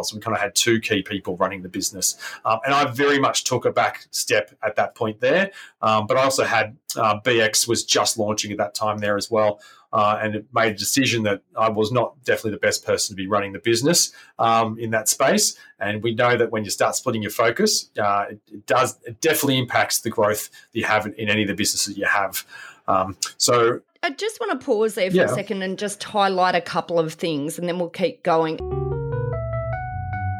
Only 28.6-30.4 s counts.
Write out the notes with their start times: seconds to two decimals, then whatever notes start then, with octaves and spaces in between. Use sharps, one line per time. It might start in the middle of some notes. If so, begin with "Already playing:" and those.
Already playing: D2 F#4
28.71 C#3 G4
28.92 A#1 A#4
29.12 A#2 B4
29.32 C#2 E5
29.53 B2 E5
29.73 G1 F#5
29.93 F#2
30.13 G2 F#5